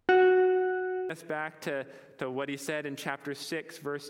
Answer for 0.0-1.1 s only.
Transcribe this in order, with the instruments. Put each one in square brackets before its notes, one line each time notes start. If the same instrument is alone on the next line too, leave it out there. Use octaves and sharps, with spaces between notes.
[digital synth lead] F#4